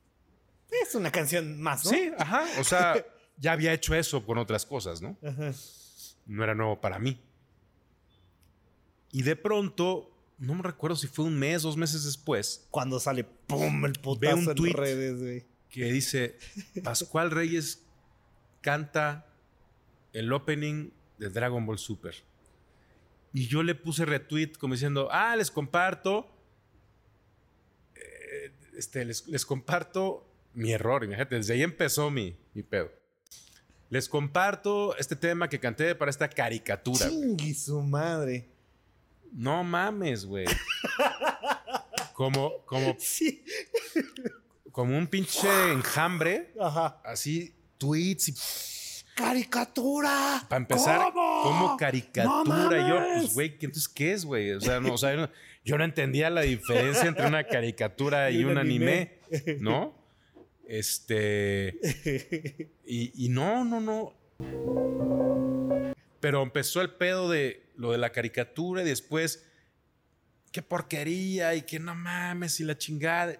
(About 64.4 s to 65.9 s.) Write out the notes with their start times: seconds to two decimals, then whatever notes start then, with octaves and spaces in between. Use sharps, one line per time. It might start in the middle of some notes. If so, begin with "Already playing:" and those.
Already playing: C2
64.53 A#4
64.64 C3 B4
64.76 C5
65.00 C3 D5
65.11 C#5
65.20 C5
65.30 C#5
65.36 C3
65.70 C#5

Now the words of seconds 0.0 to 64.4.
Es una canción más, ¿no? Sí, ajá. O sea, ya había hecho eso con otras cosas, ¿no? No era nuevo para mí. Y de pronto, no me recuerdo si fue un mes, dos meses después, Cuando sale, ¡pum! el putazo un en tuit. redes, güey. Que dice, Pascual Reyes canta el opening de Dragon Ball Super. Y yo le puse retweet como diciendo, ah, les comparto, eh, este, les, les comparto mi error, imagínate, desde ahí empezó mi, mi pedo. Les comparto este tema que canté para esta caricatura. Chingui su madre. No mames, güey. Como, como, Sí. Como un pinche enjambre, Ajá. así, tweets y ¡Caricatura! Para empezar, ¿Cómo? como caricatura. ¡No Y yo, pues, güey, ¿qué- entonces, ¿qué es, güey? O sea, no, o sea, yo no- yo no entendía la diferencia entre una caricatura y, Y un un anime, anime. ¿no? Este. Y, y no, no, no.